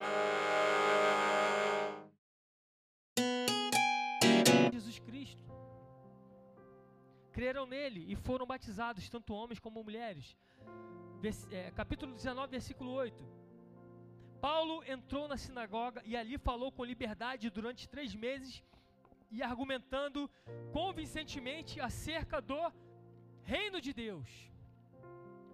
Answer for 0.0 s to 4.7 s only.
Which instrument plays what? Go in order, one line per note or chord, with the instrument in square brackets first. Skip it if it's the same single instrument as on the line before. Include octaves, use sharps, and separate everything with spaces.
[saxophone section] G#2 D#3 G3 G#3
[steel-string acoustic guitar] B3
G#4
G5 G#5
D#3 F#3 G3 A#3 C#4 E4
A#2 C#3 E3 F#3 B3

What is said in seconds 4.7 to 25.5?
Jesus Cristo, creram nele e foram batizados, tanto homens como mulheres. Vers, é, capítulo 19, versículo 8. Paulo entrou na sinagoga e ali falou com liberdade durante três meses e argumentando convincentemente acerca do reino de Deus.